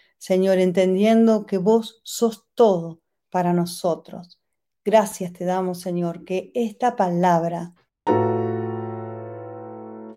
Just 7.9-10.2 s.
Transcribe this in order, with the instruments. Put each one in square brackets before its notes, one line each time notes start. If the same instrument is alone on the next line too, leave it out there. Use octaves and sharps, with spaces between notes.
[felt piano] A2 F4 F#4 A4 B4 A#5